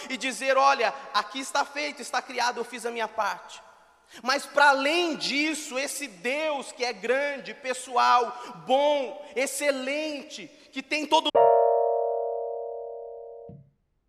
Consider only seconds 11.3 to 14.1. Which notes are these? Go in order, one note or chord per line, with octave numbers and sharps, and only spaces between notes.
A#4 C#5 D5 E5 F5 A#5